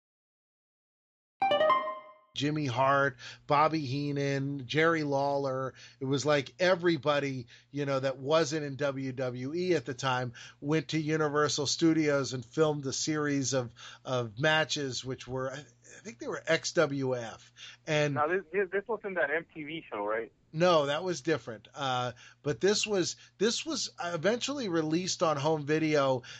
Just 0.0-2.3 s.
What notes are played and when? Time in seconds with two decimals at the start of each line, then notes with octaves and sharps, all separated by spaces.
1.42 G5
1.51 D5
1.60 D#5
1.70 C6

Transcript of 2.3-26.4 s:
Jimmy Hart, Bobby Heenan, Jerry Lawler. It was like everybody you know that wasn't in WWE at the time went to Universal Studios and filmed a series of of matches, which were I think they were XWF and. Now this this, this wasn't that MTV show, right? No, that was different. Uh, but this was this was eventually released on home video,